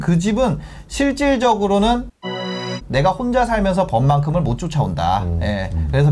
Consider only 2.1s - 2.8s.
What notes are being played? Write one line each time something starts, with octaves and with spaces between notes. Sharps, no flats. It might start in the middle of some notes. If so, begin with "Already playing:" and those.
B2 F#3 B5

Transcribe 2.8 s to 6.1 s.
내가 혼자 살면서 번만큼을 못 쫓아온다. 예. 그래서